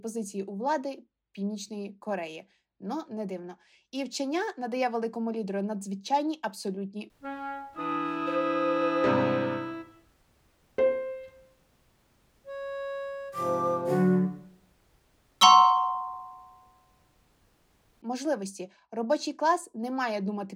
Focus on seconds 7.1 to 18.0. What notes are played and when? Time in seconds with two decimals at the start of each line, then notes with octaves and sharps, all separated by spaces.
7.22 C#4
7.77 E3 D4 E4 D#6
8.27 C5
9.04 G#2 C3 G3
10.78 C5
12.47 C#5
13.34 G#2 C3 F3 D6
13.87 D3 F#3 F#4
15.41 F#5 A#5 C6 C#6 E6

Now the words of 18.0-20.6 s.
можливості. Робочий клас не має думати